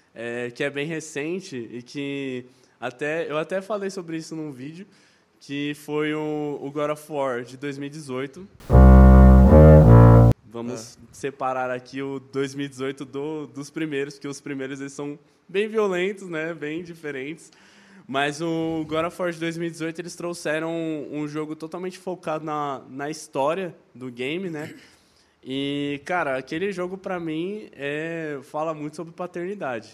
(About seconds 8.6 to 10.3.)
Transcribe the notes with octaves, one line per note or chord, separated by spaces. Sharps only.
C2
D#2
A#1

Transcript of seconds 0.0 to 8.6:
é, que é bem recente e que até eu até falei sobre isso num vídeo, que foi o, o God of War de 2018.